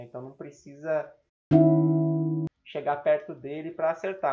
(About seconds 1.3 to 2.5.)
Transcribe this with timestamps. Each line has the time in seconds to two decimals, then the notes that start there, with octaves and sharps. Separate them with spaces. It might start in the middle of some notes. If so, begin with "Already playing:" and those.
1.51 D#3 C#4 E4 E5 F#5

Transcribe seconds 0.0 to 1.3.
Então não precisa